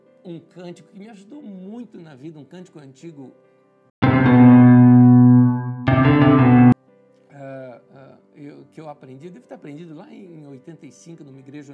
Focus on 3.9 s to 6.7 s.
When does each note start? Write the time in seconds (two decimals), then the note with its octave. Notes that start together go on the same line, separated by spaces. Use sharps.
4.04 C3
4.26 B2
5.88 C3
6.05 D3
6.22 C3
6.39 B2